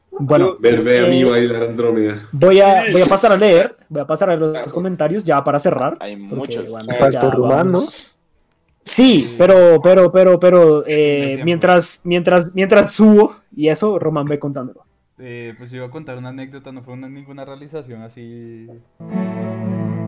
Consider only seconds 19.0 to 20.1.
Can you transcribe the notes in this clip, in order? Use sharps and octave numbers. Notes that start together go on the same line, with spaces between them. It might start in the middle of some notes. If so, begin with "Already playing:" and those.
Already playing: A2 E3
F#3 A3
F#3
E3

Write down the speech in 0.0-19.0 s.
Bueno, Ver, ve a mí Eh, bailar Andrómeda. voy a, voy a pasar a leer, voy a pasar a leer los Claro. comentarios ya para cerrar. Hay porque, muchos. bueno, ¿no? vamos. Sí, pero, pero, pero, pero, eh, mientras, mientras, mientras subo y eso, Román ve contándolo. Eh, pues yo iba a contar una anécdota, no fue una- ninguna realización así.